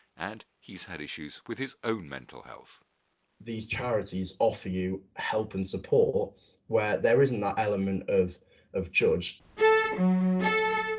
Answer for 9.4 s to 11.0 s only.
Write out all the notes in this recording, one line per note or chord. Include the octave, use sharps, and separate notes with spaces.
A4
F#3
A4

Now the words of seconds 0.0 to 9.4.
and he's had issues with his own mental health. These charities offer you help and support where there isn't that element of of judge.